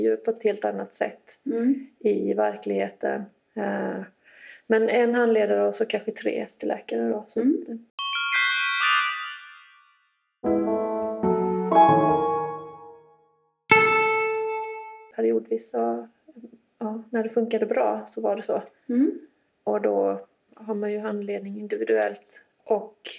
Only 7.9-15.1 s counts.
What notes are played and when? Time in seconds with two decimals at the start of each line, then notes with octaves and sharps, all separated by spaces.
7.99 C#6 G7
8.13 F6 D7
8.32 C#6 F#6 G6 B6 C7 D#7
8.59 D#7
8.81 D6 D#6 F#6 A6 D7 F7
10.44 G#3 B3 E4
10.67 A3
11.23 F#3 A4
11.71 E4 G#5 C#6
11.89 A2 D#3 C#6
12.08 A#4 G#5
13.71 A4